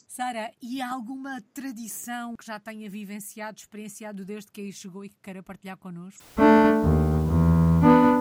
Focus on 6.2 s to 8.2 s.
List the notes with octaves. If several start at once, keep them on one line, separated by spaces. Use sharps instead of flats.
A3 D4
D#2
E2
B3 D4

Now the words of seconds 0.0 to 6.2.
Sara, e há alguma tradição que já tenha vivenciado, experienciado desde que aí chegou e que queira partilhar connosco?